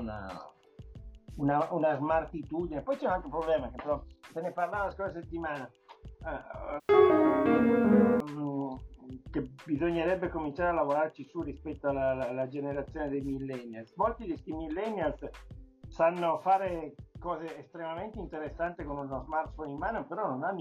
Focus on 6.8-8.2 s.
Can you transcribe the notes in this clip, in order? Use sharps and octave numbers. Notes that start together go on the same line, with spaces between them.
G#4
F#4
D#4
C#4
A#3
B3
A#3
G#3
B3
A#3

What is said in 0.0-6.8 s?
una, una, una smartitudine. Poi c'è un altro problema che però se ne parlava la scorsa settimana. Uh,